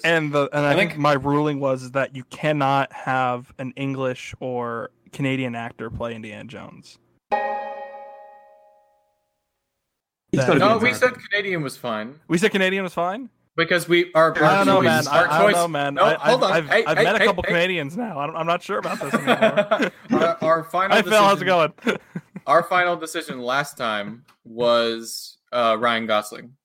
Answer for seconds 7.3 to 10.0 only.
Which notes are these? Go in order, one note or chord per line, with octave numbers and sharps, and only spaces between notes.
C#5 D#5 G#5